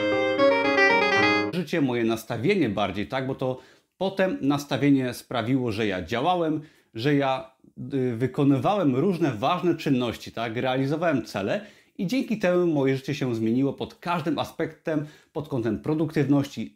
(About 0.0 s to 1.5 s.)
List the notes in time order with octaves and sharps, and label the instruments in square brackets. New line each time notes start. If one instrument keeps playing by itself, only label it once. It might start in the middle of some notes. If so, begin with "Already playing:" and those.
Already playing: [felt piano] G#2 [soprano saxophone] C5
[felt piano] G4
[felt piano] C#4 [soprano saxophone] C#5
[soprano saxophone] A#4
[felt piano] C#4 [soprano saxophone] G#4
[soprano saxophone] G4
[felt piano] G3 [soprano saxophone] A#4
[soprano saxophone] G#4
[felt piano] G#2 [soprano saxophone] G4
[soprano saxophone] G#4